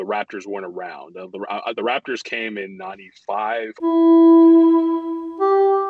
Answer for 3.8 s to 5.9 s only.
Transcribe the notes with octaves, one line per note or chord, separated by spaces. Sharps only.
E4
G4